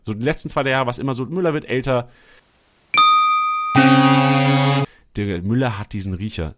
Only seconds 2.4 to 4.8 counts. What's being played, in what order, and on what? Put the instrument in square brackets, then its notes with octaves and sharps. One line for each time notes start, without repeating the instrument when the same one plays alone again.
[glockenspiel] D#6 D7
[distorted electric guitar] C#3 [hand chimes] C4 G5